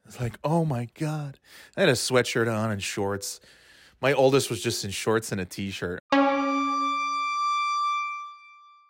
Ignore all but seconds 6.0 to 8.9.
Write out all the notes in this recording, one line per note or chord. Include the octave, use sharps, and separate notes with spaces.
C#4 D6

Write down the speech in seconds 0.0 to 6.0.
It's like, oh my god! I had a sweatshirt on and shorts. My oldest was just in shorts and a t-shirt.